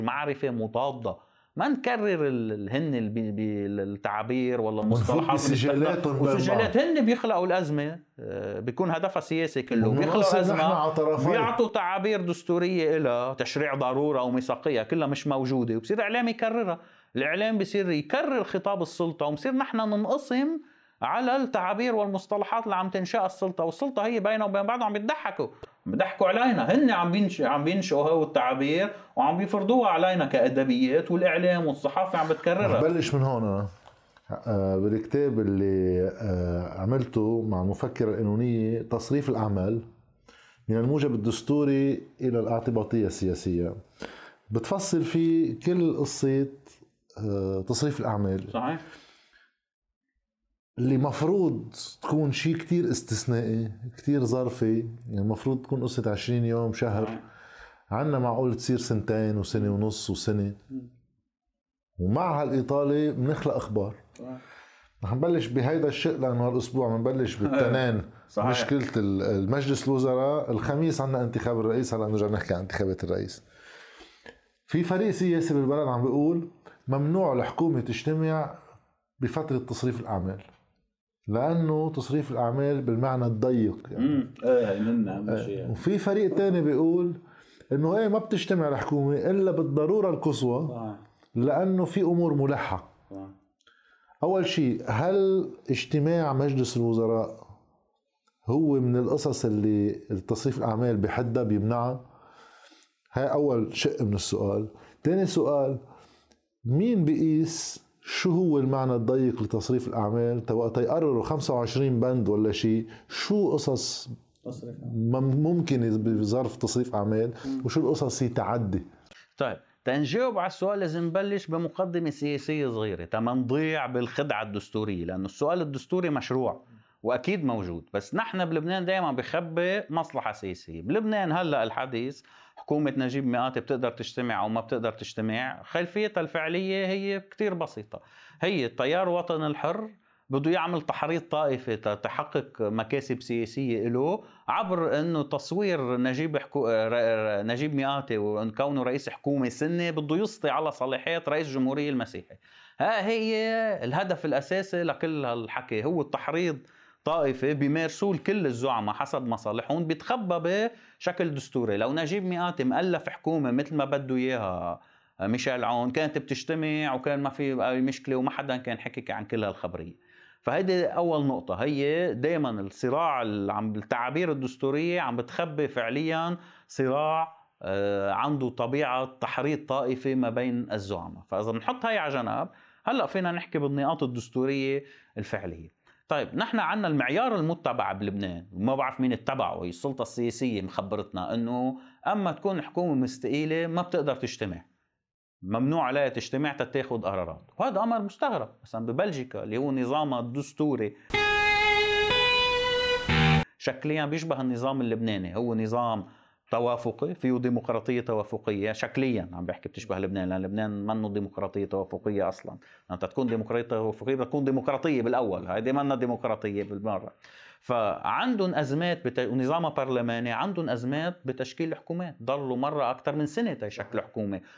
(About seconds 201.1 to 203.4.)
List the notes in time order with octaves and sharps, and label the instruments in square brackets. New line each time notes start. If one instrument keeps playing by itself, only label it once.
[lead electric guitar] G#4
B4
D#2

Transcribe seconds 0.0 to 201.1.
معرفة مضادة. ما نكرر هن التعابير ولا المصطلحات سجلاتهم وسجلات هن بيخلقوا الأزمة آه، بيكون هدفها سياسي كله. بيخلقوا أزمة. بيعطوا تعابير دستورية لها تشريع ضرورة أو ميثاقية كلها مش موجودة. وبصير الاعلام يكررها. الإعلام بصير يكرر خطاب السلطة. وبصير نحن ننقسم على التعابير والمصطلحات اللي عم تنشأ السلطة والسلطة هي بينها وبين بعض عم يضحكوا بيضحكوا علينا. هن عم بينشئ عم بينشئوا هو التعابير وعم بيفرضوها علينا كأدبيات والإعلام والصحافة عم بتكررها. بلش من هون. أنا آه بالكتاب اللي آه عملته مع المفكره القانونيه تصريف الأعمال من الموجب الدستوري إلى الاعتباطية السياسية. بتفصل فيه كل قصة آه تصريف الأعمال. صحيح. اللي مفروض تكون شيء كتير استثنائي كتير ظرفي يعني المفروض تكون قصة 20 يوم شهر. عنا معقول تصير سنتين وسنة ونص وسنة. ومع هالإطالة بنخلق أخبار. رح نبلش بهيدا الشق لأنه هالأسبوع بنبلش بالتنين. صحيح. مشكلة المجلس الوزراء الخميس عنا انتخاب الرئيس. هلا نرجع نحكي عن انتخابات الرئيس. في فريق سياسي بالبلد عم بيقول ممنوع الحكومة تجتمع بفترة تصريف الأعمال. لأنه تصريف الأعمال بالمعنى الضيق يعني امم إيه من اهم شيء يعني. وفي فريق تاني بيقول إنه إيه ما بتجتمع الحكومة إلا بالضرورة القصوى. لأنه في أمور ملحة. أول شيء هل اجتماع مجلس الوزراء هو من القصص اللي تصريف الأعمال بحدها بيمنعها هاي أول شق من السؤال ثاني سؤال مين بيقيس شو هو المعنى الضيق لتصريف الأعمال؟ وقت يقرروا 25 بند ولا شيء شو قصص تصريف ممكن بظرف تصريف أعمال؟ وشو القصص هي تعدي؟ طيب تنجاوب على السؤال لازم نبلش بمقدمة سياسية صغيرة. تما نضيع بالخدعة الدستورية لأنه السؤال الدستوري مشروع وأكيد موجود. بس نحن بلبنان دائما بخبي مصلحة سياسية. بلبنان هلأ الحديث حكومة نجيب مئات بتقدر تجتمع أو ما بتقدر تجتمع خلفيتها الفعلية هي كتير بسيطة. هي التيار الوطني الحر بده يعمل تحريض طائفي تحقق مكاسب سياسية له عبر إنه تصوير نجيب حكو... نجيب مئاتي وكونه رئيس حكومة سنة بده يسطي على صلاحيات رئيس الجمهورية المسيحي. ها هي الهدف الأساسي لكل هالحكي هو التحريض طائفة بيمارسوه كل الزعماء حسب مصالحهم بيتخبى بشكل دستوري. لو نجيب مئاتي مؤلف حكومة مثل ما بده إياها ميشيل عون كانت بتجتمع وكان ما في أي مشكلة وما حدا كان حكي عن كل هالخبرية. فهيدي أول نقطة هي دائما الصراع عم التعابير الدستورية عم بتخبي فعليا صراع آه، عنده طبيعة تحريض طائفي ما بين الزعماء. فإذا بنحط هاي على جنب هلأ فينا نحكي بالنقاط الدستورية الفعلية. طيب نحن عندنا المعيار المتبع بلبنان وما بعرف مين اتبعه هي السلطة السياسية مخبرتنا إنه أما تكون حكومة مستقيلة ما بتقدر تجتمع. ممنوع عليها تجتمع تتاخذ قرارات. وهذا أمر مستغرب. مثلا ببلجيكا اللي هو نظامها الدستوري